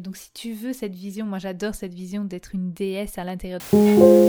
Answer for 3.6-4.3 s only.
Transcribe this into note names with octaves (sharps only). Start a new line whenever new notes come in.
G#3
F4 C5